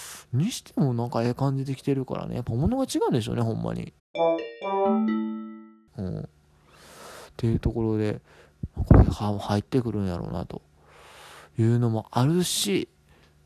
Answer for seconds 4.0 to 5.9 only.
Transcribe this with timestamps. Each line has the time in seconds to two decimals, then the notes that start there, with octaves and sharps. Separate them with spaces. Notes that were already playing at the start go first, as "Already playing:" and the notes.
4.15 E3 D5
4.38 A#4
4.62 G3 D5
4.85 A3
5.08 E4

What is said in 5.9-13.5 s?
うん。っていうところで、これは入ってくるんやろうな、というのもあるし、